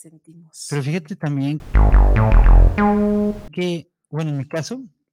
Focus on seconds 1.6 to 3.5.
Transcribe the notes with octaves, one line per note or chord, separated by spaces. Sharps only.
G#1
G1
A2
E1
F1
G#3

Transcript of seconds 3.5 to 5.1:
que bueno, en mi caso,